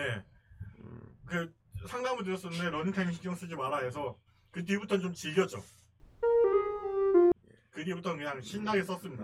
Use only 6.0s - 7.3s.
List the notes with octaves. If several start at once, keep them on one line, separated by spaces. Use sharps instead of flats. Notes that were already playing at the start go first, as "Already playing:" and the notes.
A#4
G4
G#4
G4
F4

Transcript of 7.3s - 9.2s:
그 뒤부터는 그냥 신나게 썼습니다.